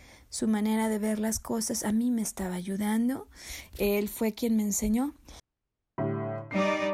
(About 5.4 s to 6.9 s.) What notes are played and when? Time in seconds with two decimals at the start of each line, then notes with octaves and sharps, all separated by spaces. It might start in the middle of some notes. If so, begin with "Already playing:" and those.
5.98 A2 D3 G3
6.51 G3 D#4 D5 C7